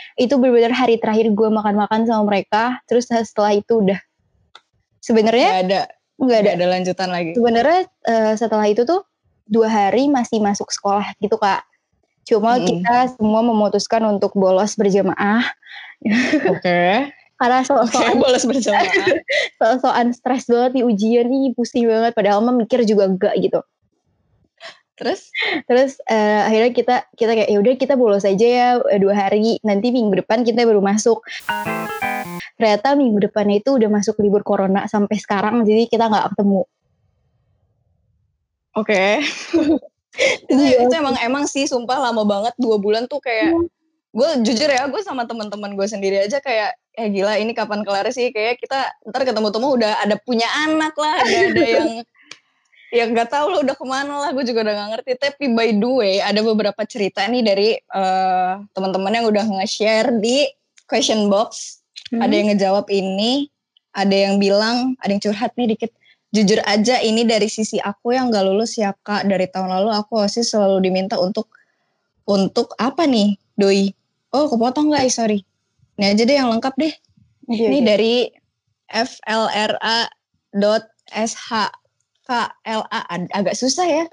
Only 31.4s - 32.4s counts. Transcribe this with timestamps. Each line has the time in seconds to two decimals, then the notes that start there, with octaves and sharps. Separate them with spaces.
31.49 G#3 A#5 F#6
31.66 E3 A3 G4 A4 C5
31.85 G#4 A4
32.02 G#3 B3 G5
32.25 F3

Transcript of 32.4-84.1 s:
Ternyata minggu depan itu udah masuk libur corona sampai sekarang, jadi kita nggak ketemu. Oke. Okay. itu, iya. itu emang emang sih sumpah lama banget dua bulan tuh kayak iya. gue jujur ya gue sama teman-teman gue sendiri aja kayak eh gila ini kapan kelar sih kayak kita ntar ketemu temu udah ada punya anak lah ada ada yang ya nggak tahu lo udah ke mana lah gue juga udah gak ngerti tapi by the way ada beberapa cerita nih dari uh, teman-teman yang udah nge-share di question box hmm. ada yang ngejawab ini ada yang bilang, ada yang curhat nih dikit. Jujur aja ini dari sisi aku yang gak lulus ya kak. Dari tahun lalu aku sih selalu diminta untuk untuk apa nih doi? Oh kepotong guys sorry. Ini aja deh yang lengkap deh. Iya, Ini iya. dari flra.sh KLA Ag- agak susah ya.